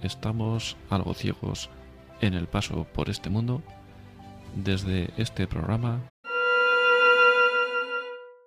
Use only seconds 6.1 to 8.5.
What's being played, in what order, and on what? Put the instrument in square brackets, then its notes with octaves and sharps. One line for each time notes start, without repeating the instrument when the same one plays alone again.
[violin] B4 F6